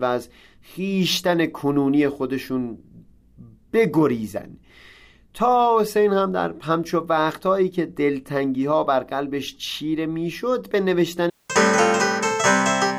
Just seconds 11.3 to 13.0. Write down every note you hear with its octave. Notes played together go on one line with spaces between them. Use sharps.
C5
A2 G3 C4 G4 B4
B4
F4 A4
C5
G4 B4
A4 C5
E5
C3 G3 C4 B4 D5
C5 E5
G4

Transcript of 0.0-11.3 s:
از خیشتن کنونی خودشون بگریزن. تا حسین هم در همچو وقتهایی که دلتنگی ها بر قلبش چیره می‌شد به نوشتن